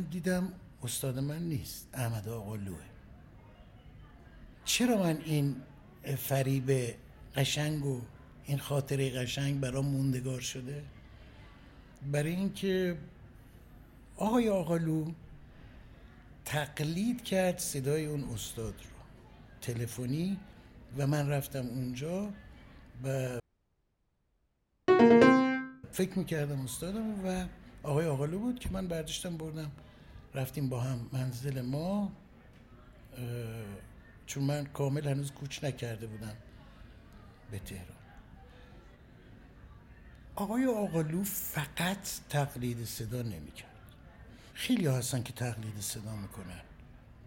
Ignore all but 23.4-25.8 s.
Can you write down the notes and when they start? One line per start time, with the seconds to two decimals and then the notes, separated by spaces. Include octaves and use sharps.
24.88 F#4
24.99 A#3
25.10 A#3
25.21 C4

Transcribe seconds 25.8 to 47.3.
فکر می‌کردم استادم و آقای آقالو بود که من برداشتم بردم. رفتیم با هم منزل ما. چون من کامل هنوز کوچ نکرده بودم به تهران. آقای آقالو فقط تقلید صدا نمی‌کرد. خیلی هستن که تقلید صدا می‌کنن.